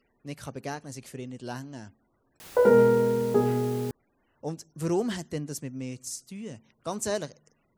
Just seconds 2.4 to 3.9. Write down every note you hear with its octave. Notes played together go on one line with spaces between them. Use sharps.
B4
B2 G#3 A#4
B2 G#4